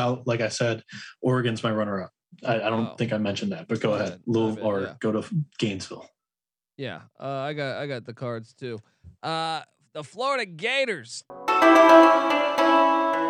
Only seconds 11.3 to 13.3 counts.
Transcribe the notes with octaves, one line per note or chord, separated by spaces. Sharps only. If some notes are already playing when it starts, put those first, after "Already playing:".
Already playing: C#3 F#3 B3
F#4 A4
E4 G4
E4 G4
C#4 E4
C#4
D4
C#4 E4
E3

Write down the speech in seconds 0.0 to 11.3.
out, like I said, Oregon's my runner up. I, I don't Oh. think I mentioned that, but go ahead. Louisville or yeah. go to Gainesville. Yeah, uh, I got I got the cards too. Uh, the Florida Gators